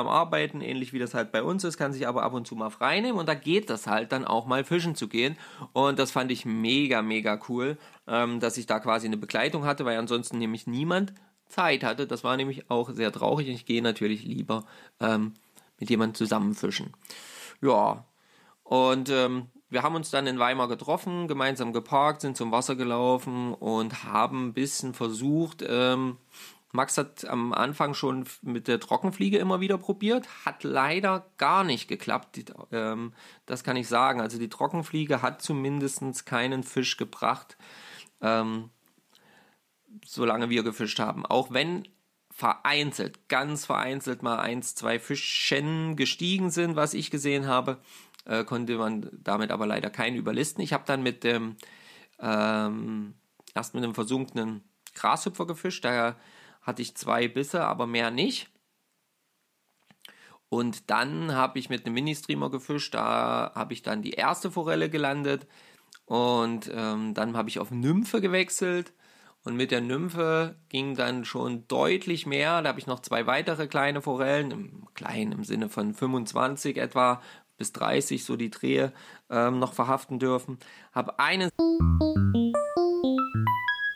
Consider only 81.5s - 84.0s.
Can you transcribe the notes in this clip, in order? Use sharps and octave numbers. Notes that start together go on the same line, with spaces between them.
E4
E2
D#4
G2
A#3
D5
F4
C4
E6
A2
B5
G#6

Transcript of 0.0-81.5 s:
am Arbeiten, ähnlich wie das halt bei uns ist, kann sich aber ab und zu mal freinehmen und da geht das halt dann auch mal fischen zu gehen und das fand ich mega, mega cool, ähm, dass ich da quasi eine Begleitung hatte, weil ansonsten nämlich niemand Zeit hatte. Das war nämlich auch sehr traurig ich gehe natürlich lieber ähm, mit jemandem zusammen fischen. Ja, und ähm, wir haben uns dann in Weimar getroffen, gemeinsam geparkt, sind zum Wasser gelaufen und haben ein bisschen versucht, ähm, Max hat am Anfang schon mit der Trockenfliege immer wieder probiert, hat leider gar nicht geklappt. Ähm, das kann ich sagen. Also die Trockenfliege hat zumindest keinen Fisch gebracht, ähm, solange wir gefischt haben. Auch wenn vereinzelt, ganz vereinzelt mal eins, zwei Fischen gestiegen sind, was ich gesehen habe, äh, konnte man damit aber leider keinen überlisten. Ich habe dann mit dem ähm, erst mit einem versunkenen Grashüpfer gefischt, daher hatte ich zwei Bisse, aber mehr nicht. Und dann habe ich mit einem Mini-Streamer gefischt, da habe ich dann die erste Forelle gelandet und ähm, dann habe ich auf Nymphe gewechselt und mit der Nymphe ging dann schon deutlich mehr. Da habe ich noch zwei weitere kleine Forellen, im kleinen im Sinne von 25 etwa bis 30 so die Drehe ähm, noch verhaften dürfen. Habe eine